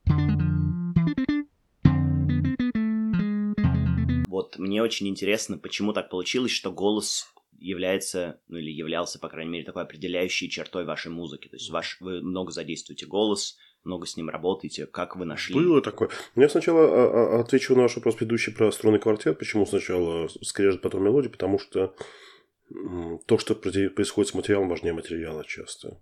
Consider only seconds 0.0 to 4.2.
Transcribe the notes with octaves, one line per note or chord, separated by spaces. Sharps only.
F2 D3
D4
G#3
F3
E3
D4
C4
D4
F2 D3 C4
B3
C4
B3
A3
F3
G#3
G#3
E2 C3 F3
G#3
F3
A3
B3